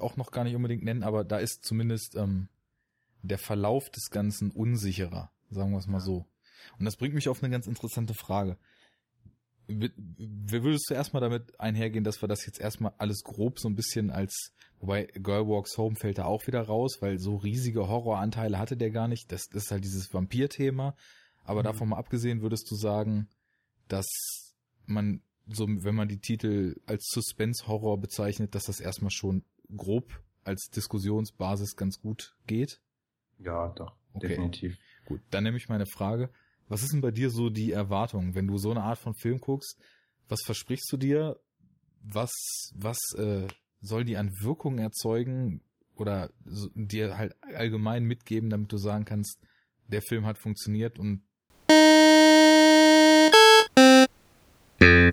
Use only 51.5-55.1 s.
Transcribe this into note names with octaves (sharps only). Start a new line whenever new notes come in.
D#4
A4 G#6
C4
F2